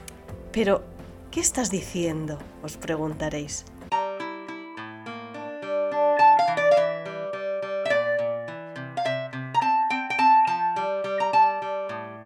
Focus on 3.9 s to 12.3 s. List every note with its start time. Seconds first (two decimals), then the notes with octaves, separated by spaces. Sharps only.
3.92 G3 A#5
4.20 E4
4.48 E4
4.77 A2
5.06 A#3
5.34 D4
5.62 G3
5.91 D4
6.19 E3 A5
6.39 F5
6.48 E3
6.57 D5
6.71 F5
6.77 E3 E5
7.05 G3
7.33 G3
7.62 G3
7.85 E5
7.90 A#2 D5
8.19 A#2
8.48 E3
8.76 C3
8.97 F5
9.05 C3 E5
9.33 C3
9.54 A#5
9.61 C4 A5
9.90 C4 G5
10.10 G5
10.18 C4 A5
10.47 F3 A5
10.76 G3
11.04 G3
11.20 A#5
11.33 G3 A5
11.62 G3
11.89 A2